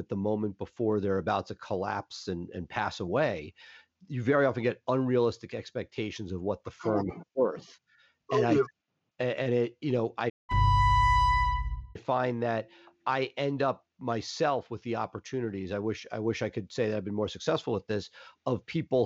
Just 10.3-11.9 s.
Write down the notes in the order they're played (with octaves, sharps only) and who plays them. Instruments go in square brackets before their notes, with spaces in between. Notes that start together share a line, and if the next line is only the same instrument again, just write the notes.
[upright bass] G1 C2 [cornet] B5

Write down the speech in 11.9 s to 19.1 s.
find that I end up myself with the opportunities. I wish I wish I could say that I've been more successful at this of people